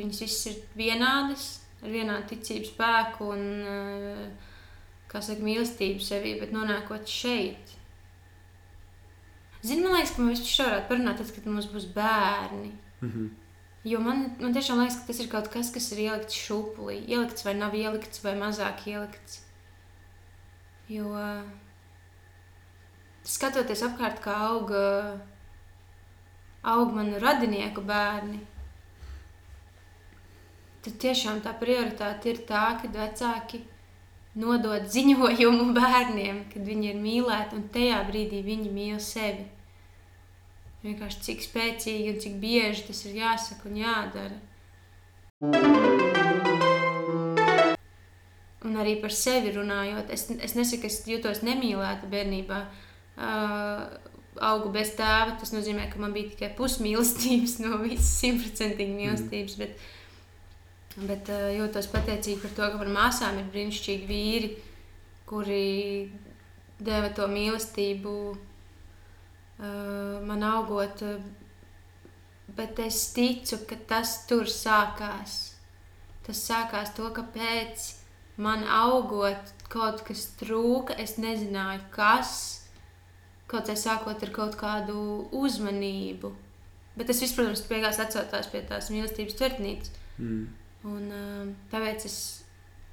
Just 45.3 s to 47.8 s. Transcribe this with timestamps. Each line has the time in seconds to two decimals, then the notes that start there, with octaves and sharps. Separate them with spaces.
45.42 D3
45.53 C3 E4 E5
45.64 D4 D5
45.69 A2
45.74 C5
45.84 C3 B4
45.99 F#3 C5
46.15 E3 G4 G5
46.31 F#3
46.45 E3 B4 B5
46.61 C5 C6
47.07 E3
47.37 A4 A5
47.48 F#4 F#5
47.58 E4 E5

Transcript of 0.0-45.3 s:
Viņas visas ir vienādas, ar vienādu ticību spēku un, eh, saka, mīlestību sevī, bet nonākot šeit. Zini, man liekas, ka mēs šo varētu parunāt, tad, kad mums būs bērni. Mhm. Jo man, man tiešām liekas, ka tas ir kaut kas, kas ir ielikts šūpulī. Ielikts vai nav ielikts, vai mazāk ielikts. Jo skatoties apkārt, kā auga, auga manu radinieku bērni, tad tiešām tā prioritāte ir tā, ka vecāki nodod ziņojumu bērniem, kad viņi ir mīlēti, un tajā brīdī viņi mīl sevi. Vienkārši cik spēcīgi un cik bieži tas ir jāsaka un jādara.